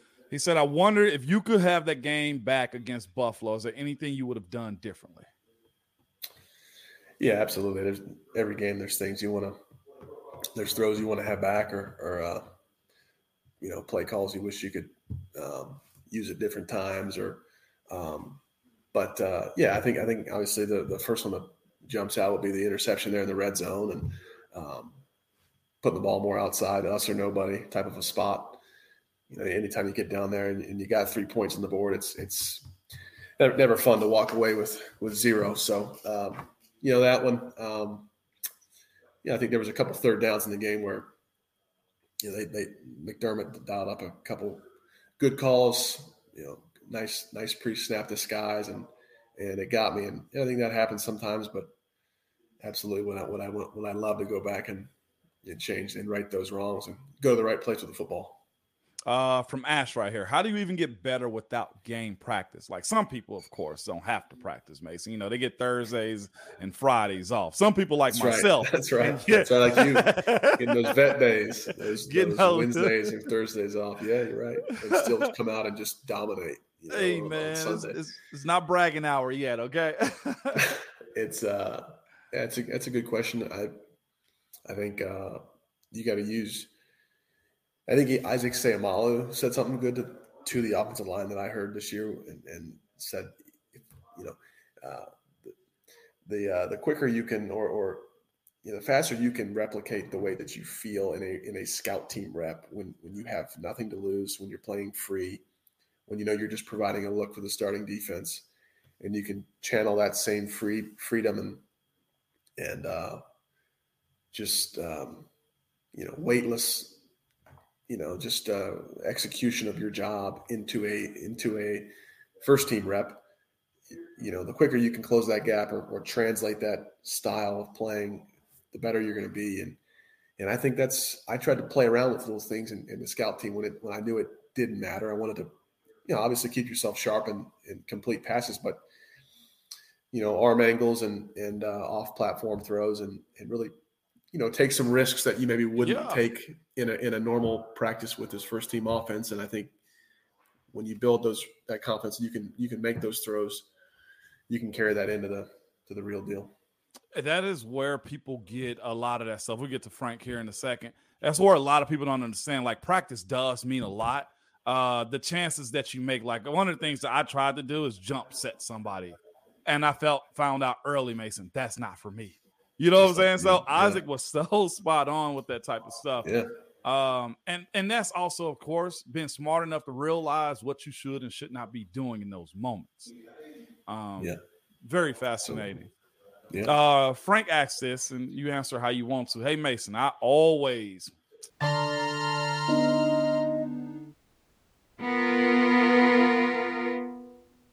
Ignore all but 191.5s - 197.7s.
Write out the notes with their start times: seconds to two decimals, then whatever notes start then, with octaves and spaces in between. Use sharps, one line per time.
191.61 D3 D5 A5 A#5 C6 F6 A6
192.68 B3 D4 D#4 D#5
194.99 B3 F4 A#4